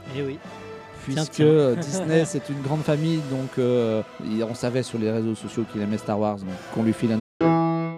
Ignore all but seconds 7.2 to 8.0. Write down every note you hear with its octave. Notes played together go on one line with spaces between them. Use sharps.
E3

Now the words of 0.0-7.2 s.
Et oui. Puisque tiens. euh, Disney c'est une grande famille, donc euh, on savait sur les réseaux sociaux qu'il aimait Star Wars, donc qu'on lui file un